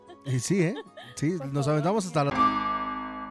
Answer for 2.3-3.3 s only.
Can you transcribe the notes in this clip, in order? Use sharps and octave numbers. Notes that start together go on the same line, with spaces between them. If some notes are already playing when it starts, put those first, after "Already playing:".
G#1 D6